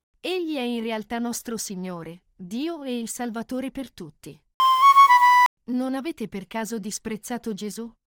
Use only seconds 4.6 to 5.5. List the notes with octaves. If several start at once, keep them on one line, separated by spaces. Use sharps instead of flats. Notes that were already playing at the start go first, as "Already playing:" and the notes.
Already playing: C6
C#6
C#6
B5
B5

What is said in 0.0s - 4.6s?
Egli è in realtà nostro Signore, Dio e il Salvatore per tutti.